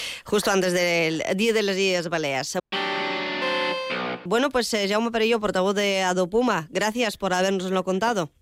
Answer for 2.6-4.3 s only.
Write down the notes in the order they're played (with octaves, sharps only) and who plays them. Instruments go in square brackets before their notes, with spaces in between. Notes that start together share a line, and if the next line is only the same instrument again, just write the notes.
[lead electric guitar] F#3 D4 [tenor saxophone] G4
[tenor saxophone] C5
[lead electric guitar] B1